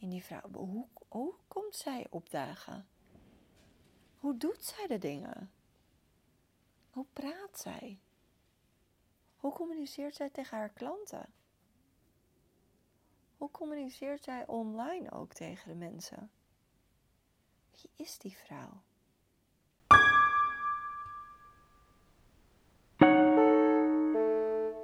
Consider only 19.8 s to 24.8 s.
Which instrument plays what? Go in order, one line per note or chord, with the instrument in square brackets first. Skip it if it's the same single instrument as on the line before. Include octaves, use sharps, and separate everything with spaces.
[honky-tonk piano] D6 G#6
[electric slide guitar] D#4 C#5 F#5
[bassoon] A4
A3